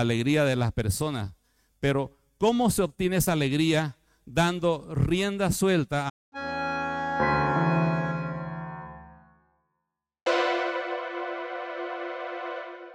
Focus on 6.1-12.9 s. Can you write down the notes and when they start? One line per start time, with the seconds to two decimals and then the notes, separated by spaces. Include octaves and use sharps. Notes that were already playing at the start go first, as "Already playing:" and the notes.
6.35 E2 C#4 G#5
7.20 D2 C5 C6 B6
7.56 E3
10.26 F4 B4 C5 D5 E5 F#5